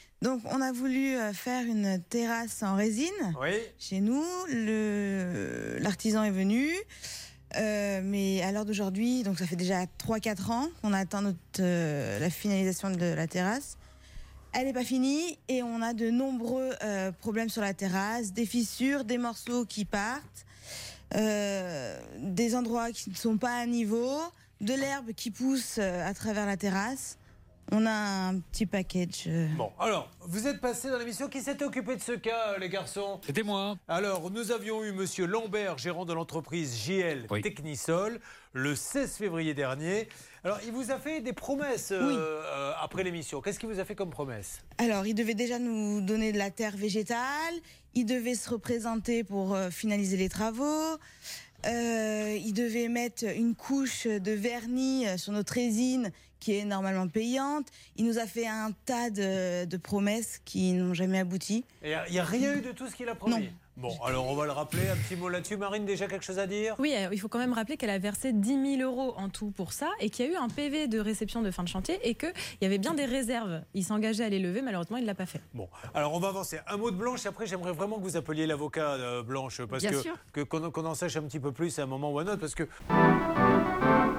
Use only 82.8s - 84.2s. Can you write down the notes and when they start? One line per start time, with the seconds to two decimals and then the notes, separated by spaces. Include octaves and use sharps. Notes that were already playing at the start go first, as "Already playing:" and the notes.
82.89 E3 G3 B3 D4 A4
83.05 F#4
83.21 E4
83.35 B2 G3 D4 F#4
83.51 E4
83.66 F#4
83.81 D3 A3 C4 G4
83.97 F#4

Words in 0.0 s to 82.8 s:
donc on a voulu euh, faire une terrasse en résine Oui. chez nous. Le- L'artisan est venu. Euh, mais à l'heure d'aujourd'hui, donc ça fait déjà 3-4 ans qu'on attend notre, euh, la finalisation de la terrasse. Elle n'est pas finie et on a de nombreux euh, problèmes sur la terrasse, des fissures, des morceaux qui partent, euh, des endroits qui ne sont pas à niveau, de l'herbe qui pousse euh, à travers la terrasse. On a un petit package. euh, Bon, alors, vous êtes passé dans l'émission. Qui s'était occupé de ce cas, euh, les garçons C'était moi. Alors, nous avions eu Monsieur Lambert, gérant de l'entreprise JL Technisol, le 16 février dernier. Alors, il vous a fait des promesses euh, euh, après l'émission. Qu'est-ce qu'il vous a fait comme promesse? Alors, il devait déjà nous donner de la terre végétale, il devait se représenter pour euh, finaliser les travaux, euh, il devait mettre une couche de vernis sur notre résine qui est normalement payante. Il nous a fait un tas de, de promesses qui n'ont jamais abouti. Il n'y a, rien eu de tout ce qu'il a promis Non. Bon, alors on va le rappeler, un petit mot là-dessus. Marine, déjà quelque chose à dire? Oui, euh, il faut quand même rappeler qu'elle a versé 10 000 euros en tout pour ça et qu'il y a eu un PV de réception de fin de chantier et qu'il y avait bien des réserves. Il s'engageait à les lever, malheureusement, il ne l'a pas fait. Bon, alors on va avancer. Un mot de Blanche, après j'aimerais vraiment que vous appeliez l'avocat euh, Blanche, parce Bien que qu'on en sache un petit peu plus à un moment ou à un autre, parce que